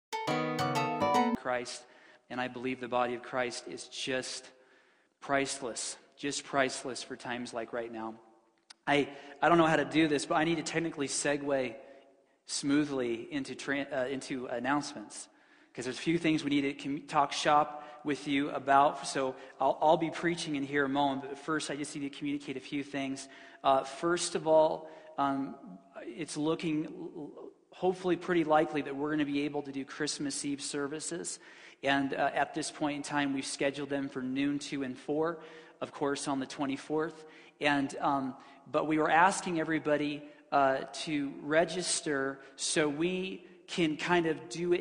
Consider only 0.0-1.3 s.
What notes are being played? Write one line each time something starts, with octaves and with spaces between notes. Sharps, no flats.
A4 A#4
D#3 B3 F#4 C#5 B5
C#3 F#5 D6
A4 E5 F5 D#6
F#4 D5 F#5 B5
A#3 B3 A4 B4 F#5 A#5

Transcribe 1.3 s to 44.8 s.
Christ, and I believe the body of Christ is just priceless, just priceless for times like right now. I, I don't know how to do this, but I need to technically segue smoothly into, tra- uh, into announcements because there's a few things we need to talk shop with you about. So I'll, I'll, be preaching in here a moment, but first I just need to communicate a few things. Uh, first of all, um, it's looking hopefully pretty likely that we're going to be able to do Christmas Eve services. And uh, at this point in time, we've scheduled them for noon, 2, and 4, of course, on the 24th. And, um, but we were asking everybody uh, to register so we can kind of do it